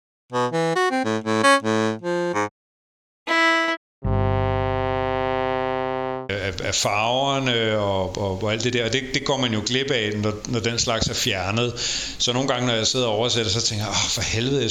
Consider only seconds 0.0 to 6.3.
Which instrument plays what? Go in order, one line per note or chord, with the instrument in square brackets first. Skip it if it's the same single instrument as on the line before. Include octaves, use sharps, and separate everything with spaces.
[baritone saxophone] B2
E3
F#4
C4
A2
A2
C#4
A2
F3
G#2
[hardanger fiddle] E4
[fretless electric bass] G1 [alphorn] C3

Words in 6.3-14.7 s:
af, af farverne og, og, og alt det der, og det, det går man jo glip af, når, når den slags er fjernet. Så nogle gange, når jeg sidder og oversætter, så tænker jeg, åh for helvede, jeg